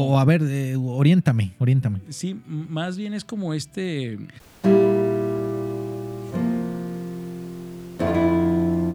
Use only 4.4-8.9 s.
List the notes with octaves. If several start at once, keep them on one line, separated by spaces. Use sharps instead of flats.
A#2 G3 A#3 E4
C3 F3 A#3
F2 D3 F3 A3 E4
F4
E4